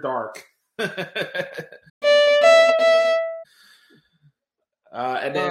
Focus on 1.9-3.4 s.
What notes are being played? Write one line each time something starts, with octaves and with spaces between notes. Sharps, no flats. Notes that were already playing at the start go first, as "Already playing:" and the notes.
D5
E5
E5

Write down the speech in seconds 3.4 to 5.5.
Uh, and then